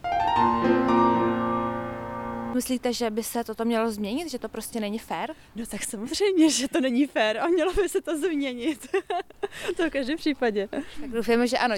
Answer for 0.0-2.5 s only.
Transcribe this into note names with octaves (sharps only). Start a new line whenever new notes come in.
F5
G5
A5
A#5
A#2 A5 C6
F3 C4
A#2 A#5 D6
F3 C4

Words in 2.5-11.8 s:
Myslíte, že by se toto mělo změnit, že to prostě není fér? No tak samozřejmě, že to není fér a mělo by se to změnit. to v každém případě. Tak doufáme, že ano.